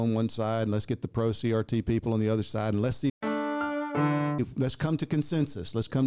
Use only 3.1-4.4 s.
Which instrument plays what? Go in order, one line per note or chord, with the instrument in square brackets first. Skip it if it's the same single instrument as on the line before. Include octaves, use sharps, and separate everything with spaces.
[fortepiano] A3 [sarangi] D4
[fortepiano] F6
[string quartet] D3 [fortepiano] E3 A4